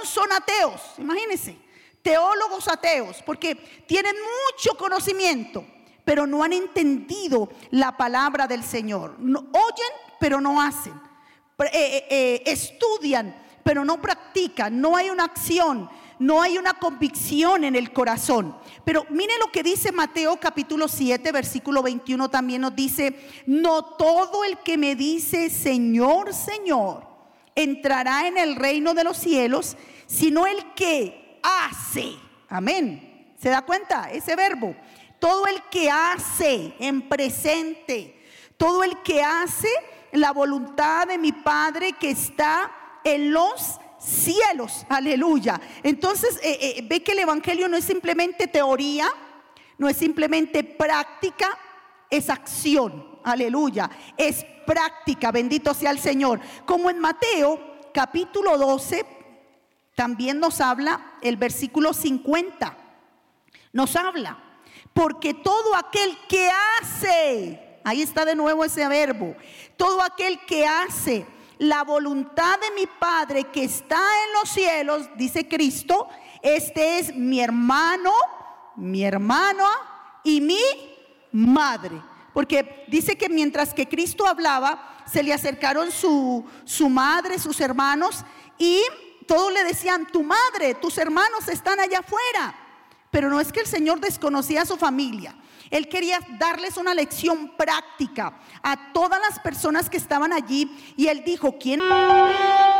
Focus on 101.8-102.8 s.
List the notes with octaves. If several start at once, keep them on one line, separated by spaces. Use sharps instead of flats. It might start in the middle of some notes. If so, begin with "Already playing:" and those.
Already playing: F#4
G5
G5
G4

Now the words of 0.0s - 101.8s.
son ateos, imagínense, teólogos ateos, porque tienen mucho conocimiento, pero no han entendido la palabra del Señor. oyen, pero no hacen. Eh, eh, eh, estudian, pero no practican. No hay una acción, no hay una convicción en el corazón. Pero mire lo que dice Mateo capítulo 7, versículo 21 también nos dice, no todo el que me dice, Señor, Señor, entrará en el reino de los cielos, sino el que hace. Amén. ¿Se da cuenta? Ese verbo. Todo el que hace en presente. Todo el que hace la voluntad de mi Padre que está en los cielos. Aleluya. Entonces, eh, eh, ve que el Evangelio no es simplemente teoría, no es simplemente práctica, es acción. Aleluya. Es práctica. Bendito sea el Señor. Como en Mateo capítulo 12, también nos habla el versículo 50. Nos habla. Porque todo aquel que hace, ahí está de nuevo ese verbo, todo aquel que hace la voluntad de mi Padre que está en los cielos, dice Cristo, este es mi hermano, mi hermana y mi madre. Porque dice que mientras que Cristo hablaba, se le acercaron su, su madre, sus hermanos, y todos le decían, tu madre, tus hermanos están allá afuera. Pero no es que el Señor desconocía a su familia. Él quería darles una lección práctica a todas las personas que estaban allí. Y él dijo, ¿quién